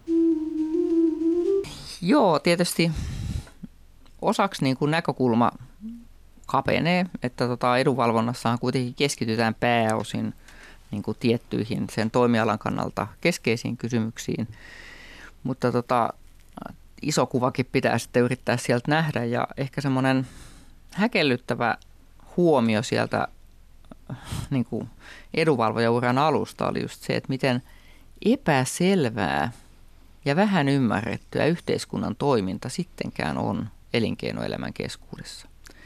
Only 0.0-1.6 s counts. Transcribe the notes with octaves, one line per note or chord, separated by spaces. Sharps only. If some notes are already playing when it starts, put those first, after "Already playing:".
E4
D#4
D#4
F4
E4
D#4
E4
F4
G4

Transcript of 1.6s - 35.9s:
joo, tietysti osaksi niin kuin näkökulma kapenee, että tota edunvalvonnassahan kuitenkin keskitytään pääosin niin kuin tiettyihin sen toimialan kannalta keskeisiin kysymyksiin, mutta tota, iso kuvakin pitää sitten yrittää sieltä nähdä ja ehkä semmoinen häkellyttävä huomio sieltä niin kuin edunvalvojauran alusta oli just se, että miten epäselvää ja vähän ymmärrettyä yhteiskunnan toiminta sittenkään on elinkeinoelämän keskuudessa.